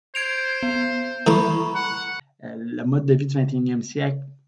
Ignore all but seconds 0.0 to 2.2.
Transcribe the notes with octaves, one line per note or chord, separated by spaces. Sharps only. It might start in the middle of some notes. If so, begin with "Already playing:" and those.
C5 G#6 D7 F7
B3
E3 A3 A#5 B5 C#6 D6
F#5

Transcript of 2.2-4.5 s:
euh, le mode de vie du 21e siècle,